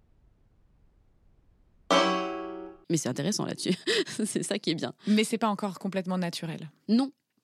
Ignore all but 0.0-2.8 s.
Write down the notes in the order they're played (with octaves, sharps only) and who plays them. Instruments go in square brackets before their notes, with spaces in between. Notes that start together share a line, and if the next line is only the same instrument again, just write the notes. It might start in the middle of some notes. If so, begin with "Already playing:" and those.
[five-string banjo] F#3 C#4 E4 G4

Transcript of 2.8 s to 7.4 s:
Mais c'est intéressant là-dessus. c'est ça qui est bien. Mais c'est pas encore complètement naturel. Non,